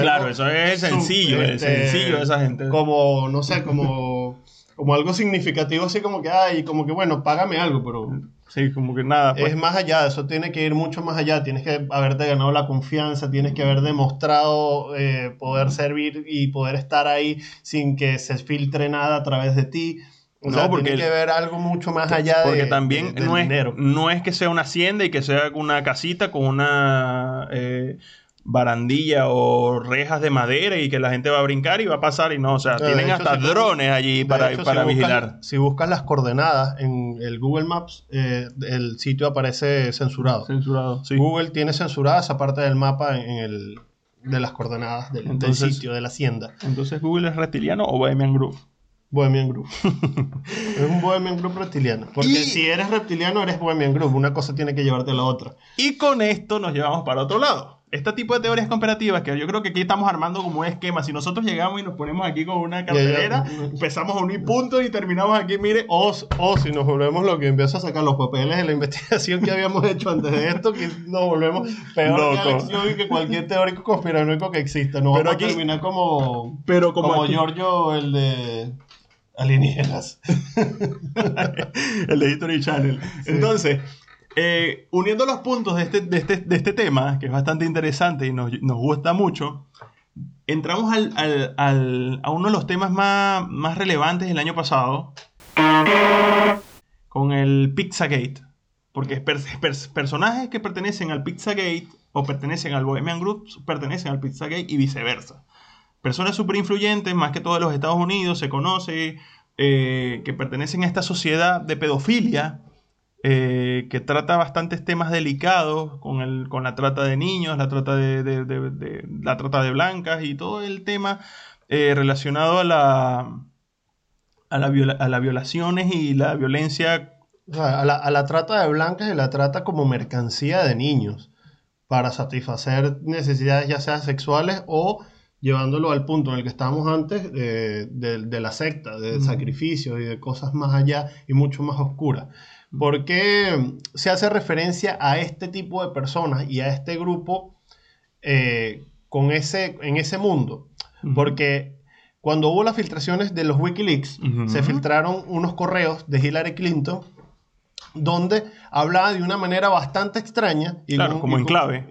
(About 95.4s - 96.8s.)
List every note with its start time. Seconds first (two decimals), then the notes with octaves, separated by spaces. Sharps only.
95.58 D#3
95.87 G3 G#3